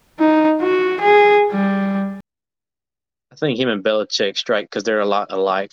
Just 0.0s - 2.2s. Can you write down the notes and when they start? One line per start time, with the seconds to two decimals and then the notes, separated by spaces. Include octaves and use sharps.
0.19 D#4
0.61 F#4
1.00 G#4
1.52 G3